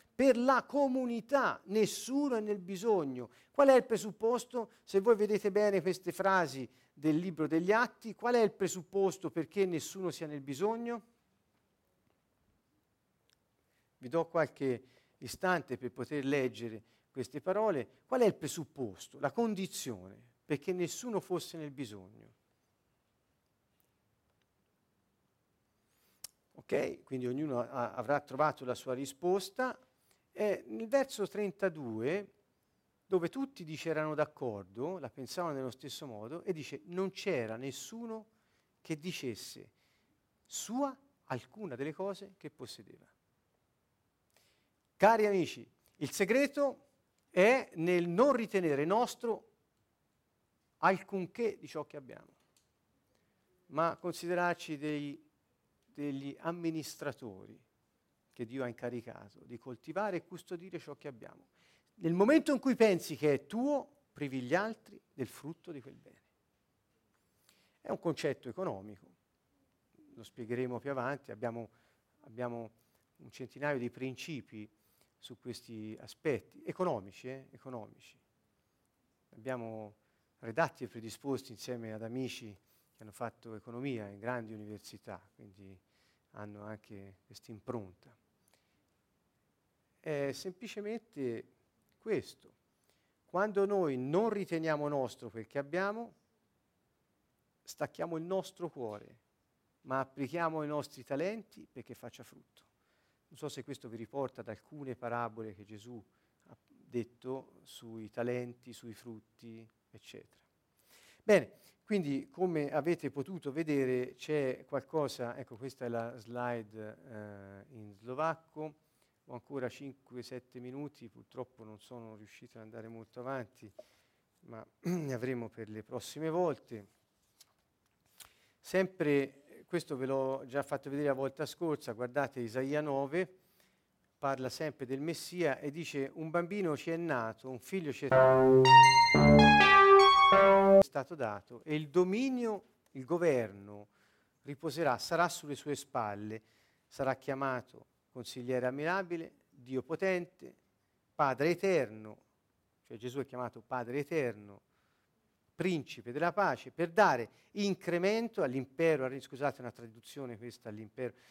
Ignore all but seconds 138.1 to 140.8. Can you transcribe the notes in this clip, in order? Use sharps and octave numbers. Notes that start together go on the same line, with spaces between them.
C3
A#5
C7
D2
G#5
G4
C#6
G3